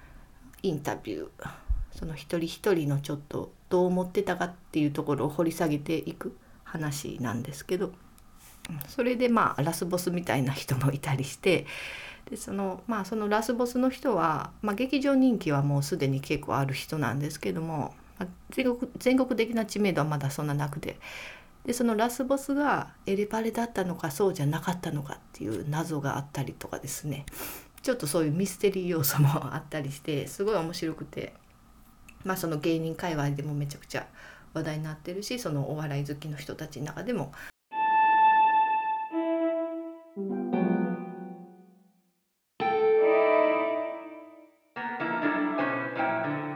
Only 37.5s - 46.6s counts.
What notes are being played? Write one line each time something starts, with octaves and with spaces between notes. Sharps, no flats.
A5
E4
G3
B3 F4 G5
F3 F#3 G#3 B3 F4 F#4 G#4 G5
A4 G5
D#4 E4 D5
A#3 B3
F3 A#3 E4
F#3 G3 A3 D4 E4
B2 C#4 B4 C5 G#5
A#2 F3 F#3 E4 G5
D3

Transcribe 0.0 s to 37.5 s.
インタビューその一人一人のちょっとどう思ってたかっていうところを掘り下げていく話なんですけどそれでまあラスボスみたいな人もいたりしてでそのまあそのラスボスの人は、まあ、劇場人気はもうすでに結構ある人なんですけども、まあ、全国全国的な知名度はまだそんななくて。でそのラスボスがエレパレだったのかそうじゃなかったのかっていう謎があったりとかですね。ちょっとそういうミステリー要素もあったりしてすごい面白くて。まあその芸人界隈でもめちゃくちゃ話題になってるしそのお笑い好きの人たちの中でも